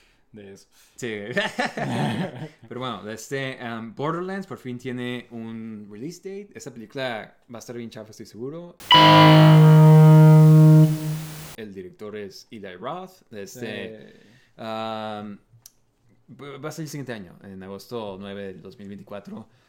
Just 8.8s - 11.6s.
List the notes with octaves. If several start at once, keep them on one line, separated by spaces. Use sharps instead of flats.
D#3 B5